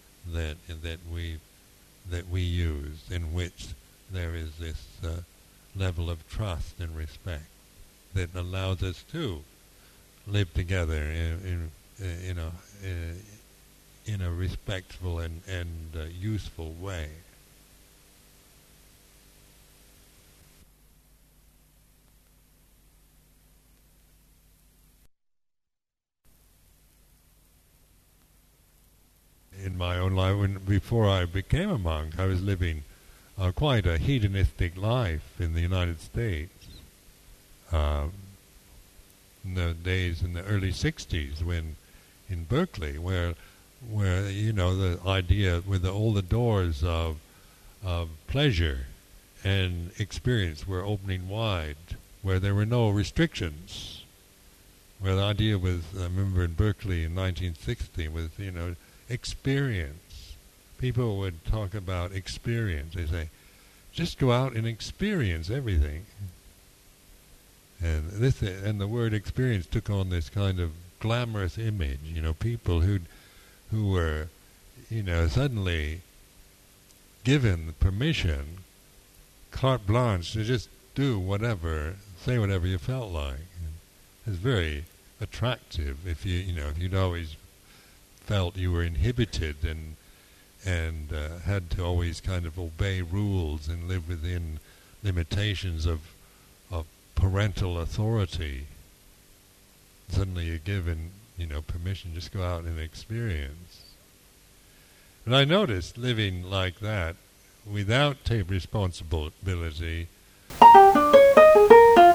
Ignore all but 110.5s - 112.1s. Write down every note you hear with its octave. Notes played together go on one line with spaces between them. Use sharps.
A#5
G4
D4
C#5
D#5
G#4
A#4
F4